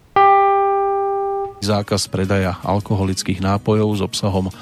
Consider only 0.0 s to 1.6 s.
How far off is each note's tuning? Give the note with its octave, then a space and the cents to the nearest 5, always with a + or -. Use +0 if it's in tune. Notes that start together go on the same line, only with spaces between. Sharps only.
G4 +15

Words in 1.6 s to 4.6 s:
zákaz predaja alkoholických nápojov s obsahom